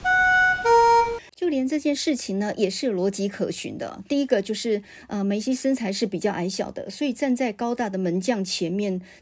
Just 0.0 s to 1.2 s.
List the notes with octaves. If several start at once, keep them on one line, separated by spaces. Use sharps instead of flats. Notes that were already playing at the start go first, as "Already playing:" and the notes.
F#5
A#4